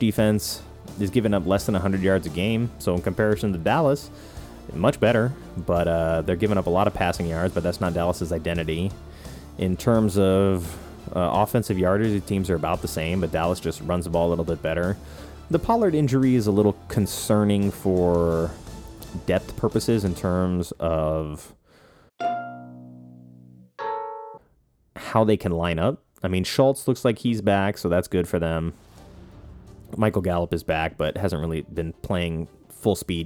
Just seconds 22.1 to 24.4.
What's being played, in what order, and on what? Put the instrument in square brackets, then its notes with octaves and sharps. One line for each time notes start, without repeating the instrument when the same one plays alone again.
[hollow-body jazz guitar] B1 F5
[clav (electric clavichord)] A4 A#4 C#5